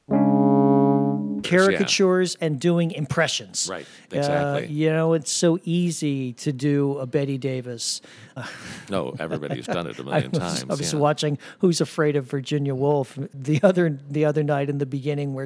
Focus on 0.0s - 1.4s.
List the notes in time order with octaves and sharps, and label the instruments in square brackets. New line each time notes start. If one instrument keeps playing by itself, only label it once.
[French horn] C#3 [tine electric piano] G#3 C#4 D4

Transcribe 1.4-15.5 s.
yeah. caricatures and doing impressions. Right, Uh, exactly. you know, it's so easy to do a Bette Davis. No, everybody's done it a million was, times. I was yeah. watching Who's Afraid of Virginia Woolf the other the other night in the beginning where